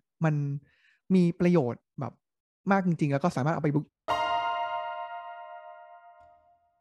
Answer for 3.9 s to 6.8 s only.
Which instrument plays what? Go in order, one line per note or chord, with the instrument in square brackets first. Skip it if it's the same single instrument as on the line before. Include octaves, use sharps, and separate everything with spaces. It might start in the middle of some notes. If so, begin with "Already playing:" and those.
[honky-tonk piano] D#5 F5 A#5 C6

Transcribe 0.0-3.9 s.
มันมีประโยชน์แบบมากจริง ๆ แล้วก็สามารถเอาไป